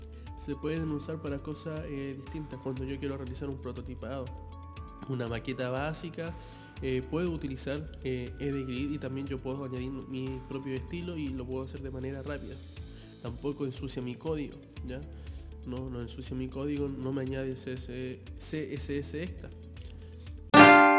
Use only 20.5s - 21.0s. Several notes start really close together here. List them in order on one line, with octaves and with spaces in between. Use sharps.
D4 G4 F4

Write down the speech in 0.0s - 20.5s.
se pueden usar para cosas distintas. Cuando yo quiero realizar un prototipado, una maqueta básica, eh, puedo utilizar eh, EdGrid y también yo puedo añadir mi propio estilo y lo puedo hacer de manera rápida. Tampoco ensucia mi código, ¿ya? No, no ensucia mi código, no me añade CSS extra.